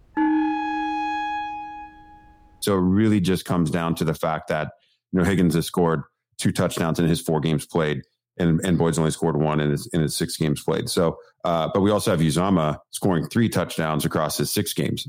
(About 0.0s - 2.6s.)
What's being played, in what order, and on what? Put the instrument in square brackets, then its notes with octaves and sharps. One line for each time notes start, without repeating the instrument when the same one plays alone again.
[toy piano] D#4 [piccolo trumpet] G#5